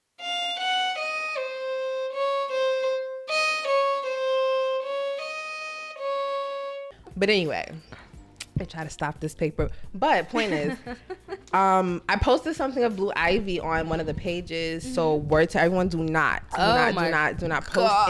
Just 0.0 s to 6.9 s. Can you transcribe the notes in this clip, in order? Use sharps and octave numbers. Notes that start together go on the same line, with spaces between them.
F5
F#5
D#5
C5
C#5
C5
D#5
C#5
C5
C#5
D#5
C#5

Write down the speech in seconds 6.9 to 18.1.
But anyway I try to stop this paper but point is um I posted something of Blue Ivy on one of the pages so mm-hmm. word to everyone do not do Oh not do not do not post God.